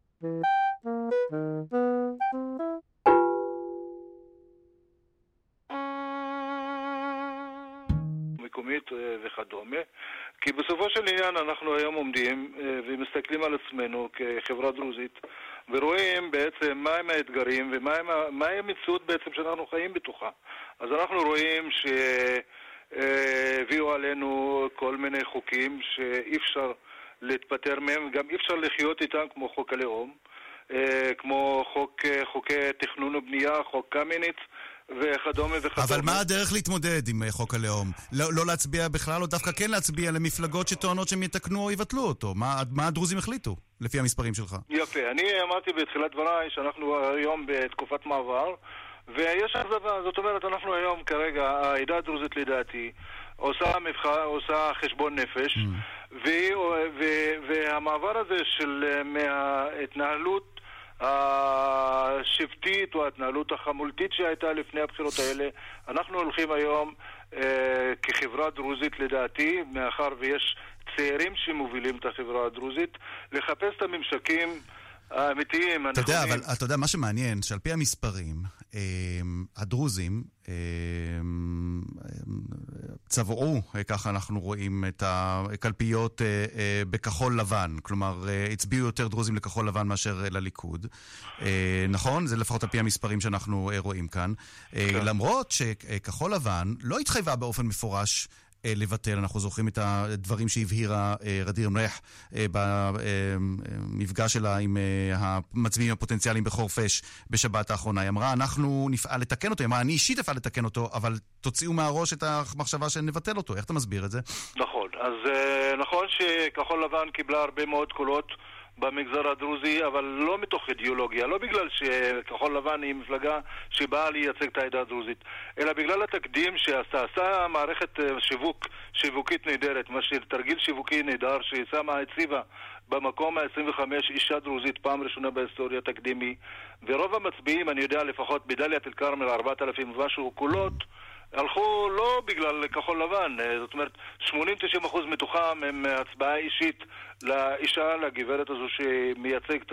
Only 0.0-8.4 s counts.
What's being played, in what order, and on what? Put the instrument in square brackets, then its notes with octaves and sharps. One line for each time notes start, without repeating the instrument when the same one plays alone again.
[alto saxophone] E3
G5
A#3
B4
D#3
B3
G5
C4
E4
[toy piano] F4 G4 B4 G#5
[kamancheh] C#4
[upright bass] D#3